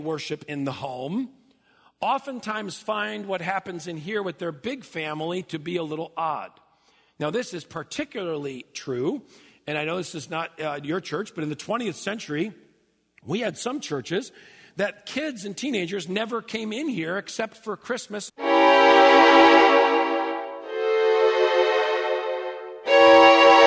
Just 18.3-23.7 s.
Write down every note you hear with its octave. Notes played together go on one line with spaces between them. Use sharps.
C#4 E4 G4 A#4 C#5
F#4 A4 C5 D#5
E4 G4 A#4 C#5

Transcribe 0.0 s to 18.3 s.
worship in the home oftentimes find what happens in here with their big family to be a little odd. Now, this is particularly true, and I know this is not uh, your church, but in the 20th century, we had some churches that kids and teenagers never came in here except for Christmas